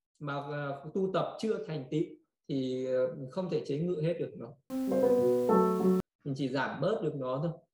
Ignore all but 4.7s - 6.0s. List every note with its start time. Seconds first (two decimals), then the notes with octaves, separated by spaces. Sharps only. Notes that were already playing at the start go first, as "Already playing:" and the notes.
Already playing: C4
4.87 G3 C5
5.03 B3 B4
5.18 B2
5.49 F#3 A3 A4
5.80 F#3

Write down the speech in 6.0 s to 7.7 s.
Mình chỉ giảm bớt được nó thôi.